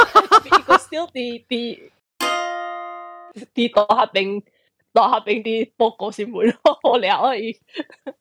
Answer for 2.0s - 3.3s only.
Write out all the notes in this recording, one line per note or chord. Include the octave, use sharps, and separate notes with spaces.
F4 D#5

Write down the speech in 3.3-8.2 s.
啲到下边。落下边啲报告先会好了而已，